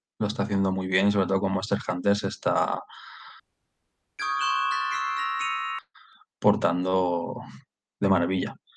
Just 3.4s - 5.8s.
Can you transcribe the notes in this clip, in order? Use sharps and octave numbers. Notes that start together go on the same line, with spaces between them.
C#6 D#6 F6 G6 G#6 D7
C6 C#6 F#6 E7 F#7 G7
F6 F#6 A6 B6
C#6 E6 F6 B6 C7 D7
E6 A#6 F7
E6 C#7 D#7 F7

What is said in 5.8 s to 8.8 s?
portando de maravilla.